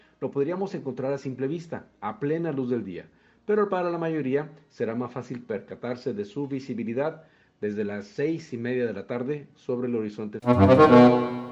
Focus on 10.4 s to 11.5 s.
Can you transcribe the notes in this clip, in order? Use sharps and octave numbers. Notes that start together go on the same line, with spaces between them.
B2
G2
C3
D#3
B2